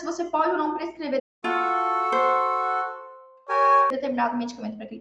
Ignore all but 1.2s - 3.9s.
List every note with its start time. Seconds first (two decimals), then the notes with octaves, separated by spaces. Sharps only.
1.44 F4 F#4 A4
2.12 C5
3.49 G4 A#4 C#5 G#5